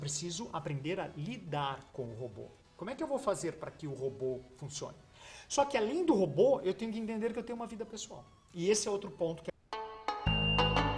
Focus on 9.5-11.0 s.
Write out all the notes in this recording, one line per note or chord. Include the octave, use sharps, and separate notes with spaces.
A3
G#4
G#1 F7
F#3 G#4 B4
C#4 D4 A4